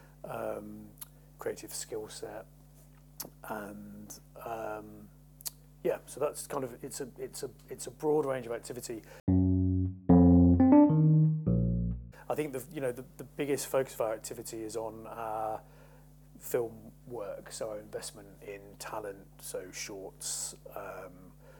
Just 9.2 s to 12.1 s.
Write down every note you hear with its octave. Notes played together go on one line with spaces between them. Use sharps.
F#2
F2
C4
D4
D#3
A#1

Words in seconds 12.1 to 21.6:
I think the you know the, the biggest focus of our activity is on our film work, so our investment in talent, so shorts um,